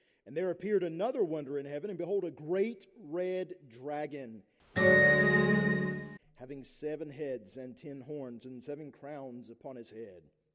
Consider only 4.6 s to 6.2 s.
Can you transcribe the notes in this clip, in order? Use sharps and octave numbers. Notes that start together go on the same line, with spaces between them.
D2 F#3 G#3 D4 A#6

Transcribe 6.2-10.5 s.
having seven heads and ten horns, and seven crowns upon his head,